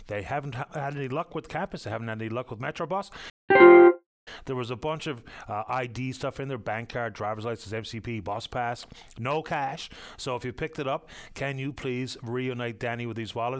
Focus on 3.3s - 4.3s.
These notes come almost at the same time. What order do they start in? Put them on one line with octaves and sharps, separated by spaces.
G4 C5 F4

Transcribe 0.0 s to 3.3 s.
They haven't had any luck with campus. They haven't had any luck with Metrobus.